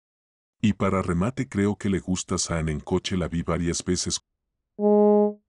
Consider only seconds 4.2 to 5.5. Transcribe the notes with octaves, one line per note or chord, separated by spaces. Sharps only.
G#3